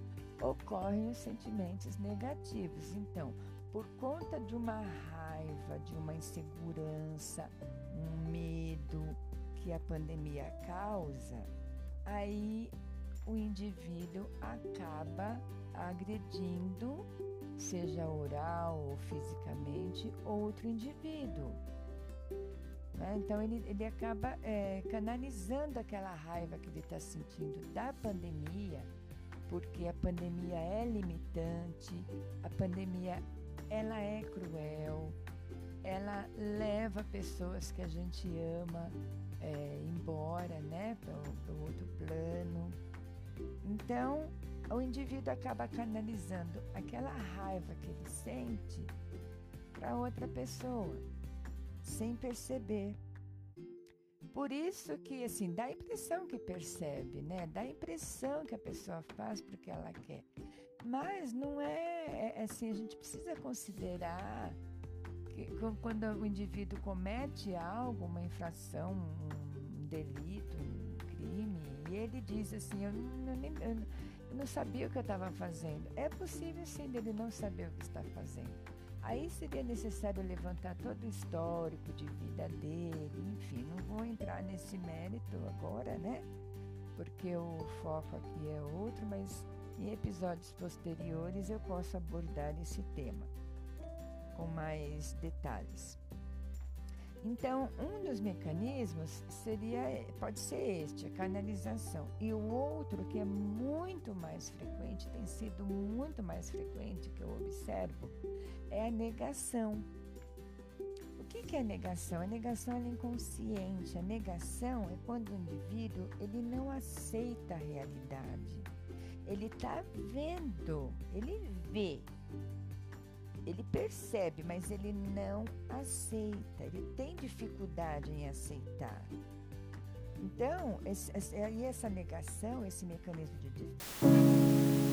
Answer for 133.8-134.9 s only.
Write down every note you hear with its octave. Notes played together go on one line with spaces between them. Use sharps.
C#3 E3 G#3 C#4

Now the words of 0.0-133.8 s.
ocorrem os sentimentos negativos. Então, por conta de uma raiva, de uma insegurança, um medo que a pandemia causa, aí o indivíduo acaba agredindo, seja oral ou fisicamente, outro indivíduo. Né? Então ele, ele acaba é, canalizando aquela raiva que ele está sentindo da pandemia, porque a pandemia é limitante, a pandemia ela é cruel, ela leva pessoas que a gente ama é, embora, né, para o outro plano. Então, o indivíduo acaba canalizando aquela raiva que ele sente para outra pessoa, sem perceber. Por isso que, assim, dá a impressão que percebe, né? Dá a impressão que a pessoa faz porque ela quer. Mas não é, é assim, a gente precisa considerar quando o indivíduo comete algo, uma infração, um delito, um crime, e ele diz assim, eu não, eu, não sabia o que eu estava fazendo. É possível sim dele não saber o que está fazendo. Aí seria necessário levantar todo o histórico de vida dele, enfim, não vou entrar nesse mérito agora, né? Porque o foco aqui é outro, mas em episódios posteriores eu posso abordar esse tema com mais detalhes. Então, um dos mecanismos seria, pode ser este, a canalização. E o outro, que é muito mais frequente, tem sido muito mais frequente que eu observo, é a negação. O que é a negação? A negação é inconsciente. A negação é quando o indivíduo ele não aceita a realidade. Ele está vendo, ele vê, ele percebe, mas ele não aceita, ele tem dificuldade em aceitar. Então, esse, essa negação, esse mecanismo de